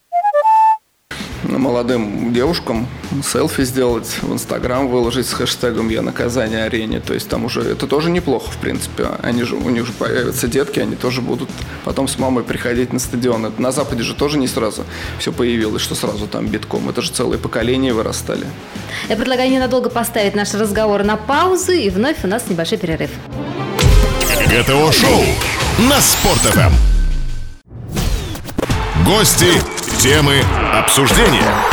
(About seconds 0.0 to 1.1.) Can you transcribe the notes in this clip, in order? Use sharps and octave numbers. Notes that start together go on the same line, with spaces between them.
F5
G#5
D5
A5